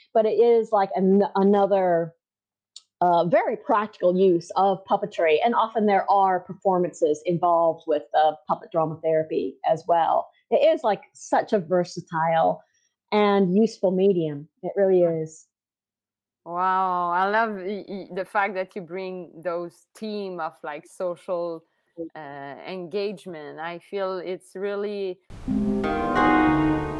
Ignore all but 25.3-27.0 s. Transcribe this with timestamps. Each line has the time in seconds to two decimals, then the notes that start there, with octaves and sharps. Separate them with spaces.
25.48 C3 G#3 A3 C4
25.84 E2 D#3 F4
26.16 D#4 F#4 G#4 C5
26.47 D2 A3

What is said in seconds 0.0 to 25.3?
but it is like an, another uh, very practical use of puppetry. And often there are performances involved with uh, puppet drama therapy as well. It is like such a versatile and useful medium. It really is. Wow, I love the fact that you bring those theme of like social uh, engagement. I feel it's really